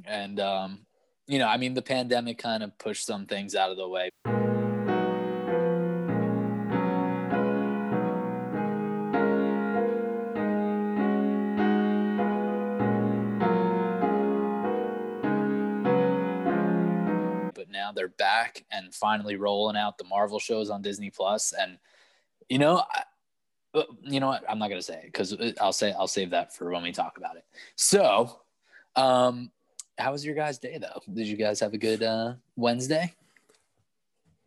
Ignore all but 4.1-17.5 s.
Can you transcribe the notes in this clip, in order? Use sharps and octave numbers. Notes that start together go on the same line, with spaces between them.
A#2 G#3 B3
F#3 B3 D#4 F#4
F3 B3 F#4 B4
A#2 G#3 C#4
B2 F#3 C#4
G#3 C#4 F4 B4
B2 F#3 B3 D#4
D#3 G#3 D#4 G#4
G#3 C#4 F4 A#4
A#3 F4 B4
G#3 D#4 G#4
G#3 C#4 F#4
G#3 D#4 F#4
G#3 B3 F4 G#4 B4
A#2 G#3 C#4 F#4
F#3 A#3 F4
G#3 C#4 F4 G#4
A#3 D#4 F#4 B4
C#3 G#3 D#4
C#3 F#3 B3 F#4 B4
F3 G#3 C#4 F4
F#3 B3 D#4